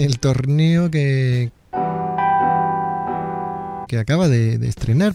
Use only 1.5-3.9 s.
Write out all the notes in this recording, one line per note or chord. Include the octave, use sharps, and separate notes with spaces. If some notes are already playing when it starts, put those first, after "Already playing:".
E3 G3 B3 F#4 F#5 A5
G5 B5
E3 G3 B3 F#4
E3 G3 B3 F#4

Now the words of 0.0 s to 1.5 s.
el torneo que,